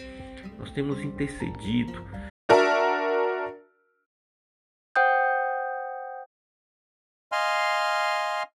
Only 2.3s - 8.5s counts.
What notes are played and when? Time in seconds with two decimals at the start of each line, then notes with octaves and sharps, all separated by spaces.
2.49 D4 F#4 A#4 E5 A5
4.96 C5 F#5 G5 D#6 G6
7.32 D#5 F5 G#5 C6 F6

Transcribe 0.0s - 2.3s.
Nós temos intercedido